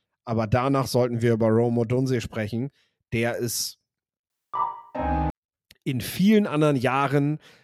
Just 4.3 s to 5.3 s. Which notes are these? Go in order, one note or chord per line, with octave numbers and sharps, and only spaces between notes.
A#5 B5 D6
C#2 D#3 B3 C4 D4 D#4 G#5 A5